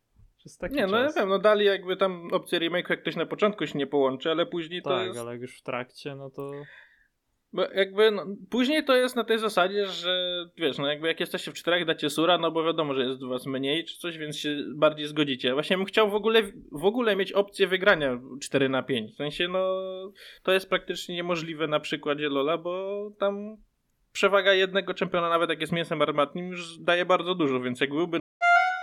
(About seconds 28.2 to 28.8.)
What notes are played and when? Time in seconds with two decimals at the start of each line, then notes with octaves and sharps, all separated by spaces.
28.42 F5
28.55 F#5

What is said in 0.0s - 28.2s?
Przez taki Nie, no ja czas. wiem, no dali jakby tam opcję remake, jak ktoś na początku się nie połączy, ale później to Tak, jest... ale jak już w trakcie, no to... Bo jakby, no, później to jest na tej zasadzie, że wiesz, no jakby jak jesteście w czterech, dacie sura, no bo wiadomo, że jest was mniej czy coś, więc się bardziej zgodzicie. Właśnie bym chciał w ogóle, w ogóle mieć opcję wygrania 4 na 5. W sensie, no, to jest praktycznie niemożliwe na przykładzie Lola, bo tam przewaga jednego czempiona, nawet jak jest mięsem armatnim, już daje bardzo dużo, więc jak byłby